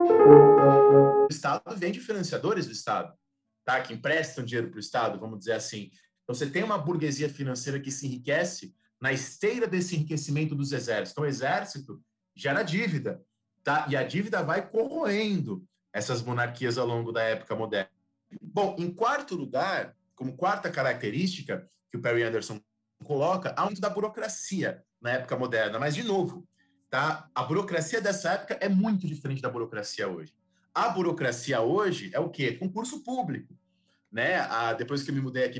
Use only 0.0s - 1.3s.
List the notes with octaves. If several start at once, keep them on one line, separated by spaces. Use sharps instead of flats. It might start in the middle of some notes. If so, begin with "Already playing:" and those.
Already playing: F4
A4
G#4
D3
A4
C#3 G#4
C#3 G#4